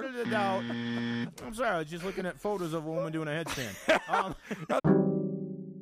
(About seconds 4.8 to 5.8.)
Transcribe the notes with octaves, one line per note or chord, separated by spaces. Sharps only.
D#3 F#3 G3 C4